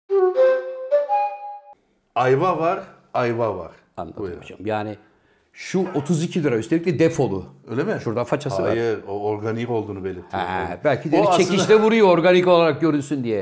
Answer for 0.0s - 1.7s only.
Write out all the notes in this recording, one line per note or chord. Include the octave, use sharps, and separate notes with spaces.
G4
F#4
C5
D5
G#5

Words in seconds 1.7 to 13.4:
ayva var, ayva var. Anladım hocam. Yani şu 32 lira üstelik de defolu. Öyle mi? Şuradan façası var. Hayır, o organik olduğunu belirtiyor. Ha, belki de O aslında- çekişte vuruyor organik olarak görünsün diye.